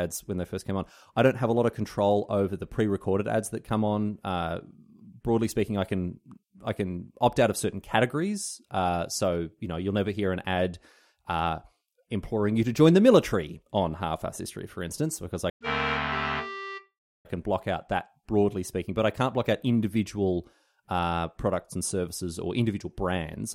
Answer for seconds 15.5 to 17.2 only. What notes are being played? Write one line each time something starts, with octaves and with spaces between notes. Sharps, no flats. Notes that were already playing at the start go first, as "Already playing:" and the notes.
D#2 D3 A3 C4 A#4
G4